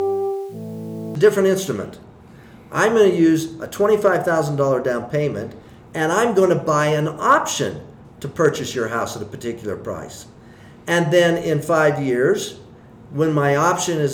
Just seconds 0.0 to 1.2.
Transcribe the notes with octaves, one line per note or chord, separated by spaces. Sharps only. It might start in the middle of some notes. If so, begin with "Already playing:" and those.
Already playing: G2 G3 G4
A2 E3 A3